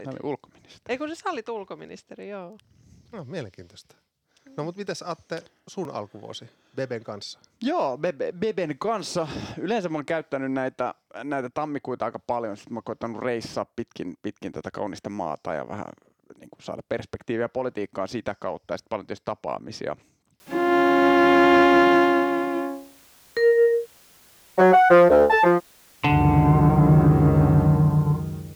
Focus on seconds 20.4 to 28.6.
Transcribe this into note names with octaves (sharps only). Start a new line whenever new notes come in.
C#4 F4
A#4
F#3
F#5
F3
D2
A5
F3
C#2 F#2 D3 D#3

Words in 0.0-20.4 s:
Mä olin ulkoministeri. Eikö se sä olit ulkoministeri, joo. No, mielenkiintoista. No mutta mitäs Atte, sun alkuvuosi Beben kanssa? Joo, Bebe, Beben kanssa. Yleensä mä oon käyttänyt näitä, näitä tammikuita aika paljon. Sitten mä oon koittanut reissaa pitkin, pitkin tätä kaunista maata ja vähän niin kuin saada perspektiiviä politiikkaan sitä kautta ja sitten paljon tietysti tapaamisia.